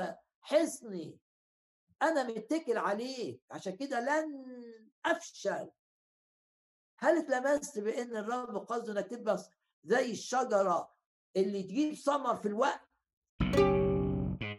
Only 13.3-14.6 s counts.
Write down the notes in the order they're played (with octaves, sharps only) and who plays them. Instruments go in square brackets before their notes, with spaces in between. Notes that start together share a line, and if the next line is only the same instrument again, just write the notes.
[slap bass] F#1 B1 B2
[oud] C#4 G4
[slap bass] G#2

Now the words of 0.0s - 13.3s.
حصني أنا متكل عليك عشان كده لن أفشل. هل اتلمست بأن الرب قصده إنك تبقى زي الشجرة اللي تجيب ثمر في الوقت؟